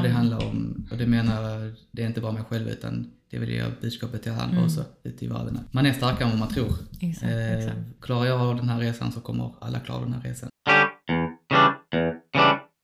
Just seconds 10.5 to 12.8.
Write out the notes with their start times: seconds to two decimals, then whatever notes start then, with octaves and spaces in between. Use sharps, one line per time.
10.67 D3 G3 C#4 G4
11.09 E2
11.51 C#3 E3 G3 D4
11.93 E2
12.35 C#3 E3 G3 D4